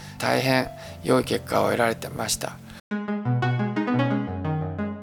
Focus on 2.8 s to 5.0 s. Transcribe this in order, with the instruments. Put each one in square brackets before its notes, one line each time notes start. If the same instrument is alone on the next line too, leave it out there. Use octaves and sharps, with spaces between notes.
[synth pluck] G#3
G#3
B2
B2 F#4
G#3
G#3 D#4
B3
B2
C#4
G#3
F#2
D#3
F#2
G#3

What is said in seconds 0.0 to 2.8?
大変良い結果を得られてました。